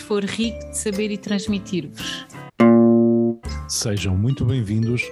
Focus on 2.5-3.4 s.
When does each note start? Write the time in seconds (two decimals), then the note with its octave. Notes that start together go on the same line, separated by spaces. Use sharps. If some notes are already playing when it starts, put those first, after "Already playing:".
2.60 A#2